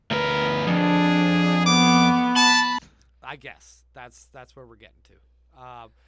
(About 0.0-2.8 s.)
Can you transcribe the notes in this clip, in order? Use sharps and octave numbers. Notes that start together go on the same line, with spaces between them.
D2 A#4 B4
F2 D4 G#4
B3 D6
A5 B5